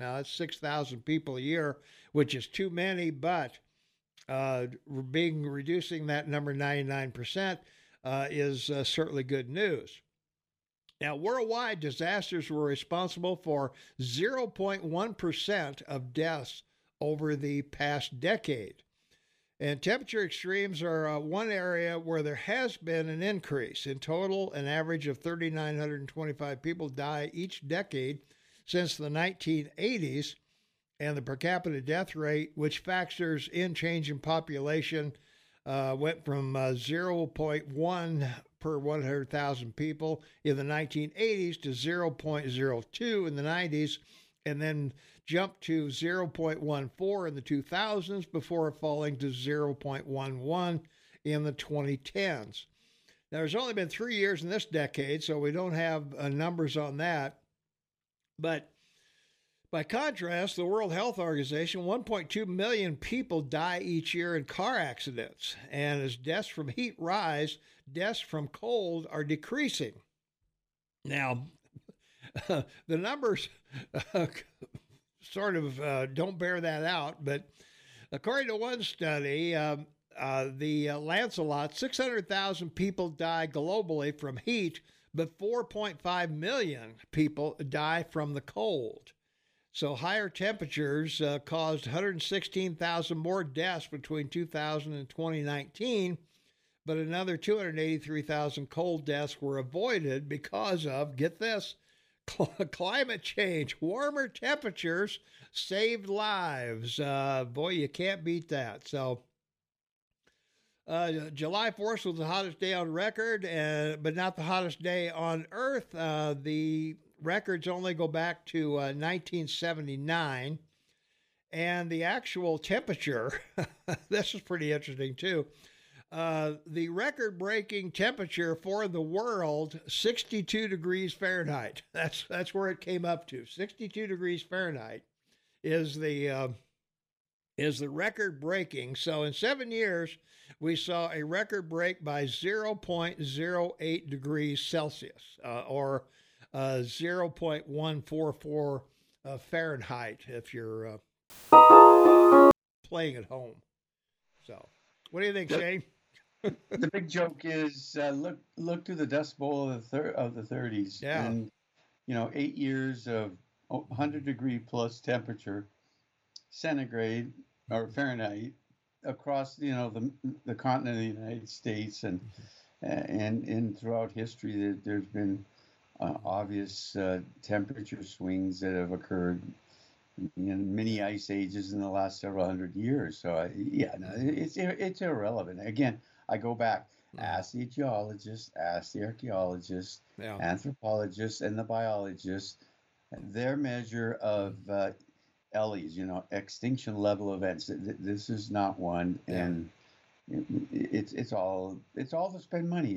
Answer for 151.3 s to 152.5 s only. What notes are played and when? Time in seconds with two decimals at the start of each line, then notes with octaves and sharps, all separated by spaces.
151.52 B4 D#5 A#5
151.70 F4 G#4 B4 A5
152.05 F4 D#5 D6
152.32 C#4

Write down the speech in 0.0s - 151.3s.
Now, that's 6,000 people a year, which is too many, but uh, being reducing that number 99% uh, is uh, certainly good news. Now, worldwide, disasters were responsible for 0.1% of deaths over the past decade. And temperature extremes are uh, one area where there has been an increase. In total, an average of 3,925 people die each decade since the 1980s. And the per capita death rate, which factors in change in population, uh, went from uh, 0.1 per 100,000 people in the 1980s to 0.02 in the 90s, and then jumped to 0.14 in the 2000s before falling to 0.11 in the 2010s. Now, there's only been three years in this decade, so we don't have uh, numbers on that. But by contrast, the World Health Organization, 1.2 million people die each year in car accidents. And as deaths from heat rise, deaths from cold are decreasing. Now, the numbers uh, sort of uh, don't bear that out, but according to one study, um, uh, the uh, Lancelot, 600,000 people die globally from heat, but 4.5 million people die from the cold. So higher temperatures uh, caused 116,000 more deaths between 2000 and 2019, but another 283,000 cold deaths were avoided because of, get this, climate change. Warmer temperatures saved lives. Uh, boy, you can't beat that. So, uh, July 4th was the hottest day on record, uh, but not the hottest day on Earth. Uh, the records only go back to 1979. Uh, and the actual temperature, this is pretty interesting too. Uh, the record breaking temperature for the world 62 degrees Fahrenheit. That's that's where it came up to. 62 degrees Fahrenheit is the uh, is the record breaking. So in 7 years we saw a record break by 0.08 degrees Celsius uh, or uh, 0.144 uh, Fahrenheit if you're uh,